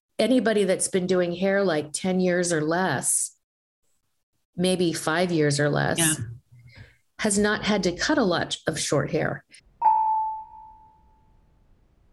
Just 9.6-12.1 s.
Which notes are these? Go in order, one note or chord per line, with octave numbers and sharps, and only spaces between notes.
A5 A#5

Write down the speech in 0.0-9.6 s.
anybody that's been doing hair like 10 years or less, maybe five years or less, yeah. has not had to cut a lot of short hair.